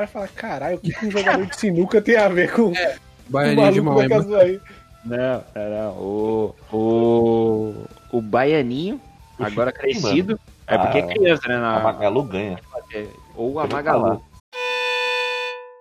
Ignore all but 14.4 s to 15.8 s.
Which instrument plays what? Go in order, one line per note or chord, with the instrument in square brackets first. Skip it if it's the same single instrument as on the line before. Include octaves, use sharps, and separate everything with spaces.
[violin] B4 A5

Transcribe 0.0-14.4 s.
Eu falei, caralho, o que, que um jogador de sinuca tem a ver com o Baianinho de maluco Não, não, não. O, o, o Baianinho, O agora Shippuden, crescido. É porque é Ah, criança, né? A Na, Magalu ganha. ou a Magalu.